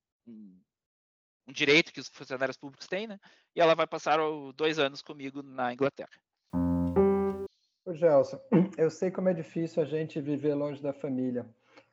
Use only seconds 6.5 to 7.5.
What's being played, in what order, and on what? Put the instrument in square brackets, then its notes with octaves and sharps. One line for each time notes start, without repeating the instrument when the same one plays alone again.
[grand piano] F2
G3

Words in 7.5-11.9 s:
Ô Gelson, eu sei como é difícil a gente viver longe da família.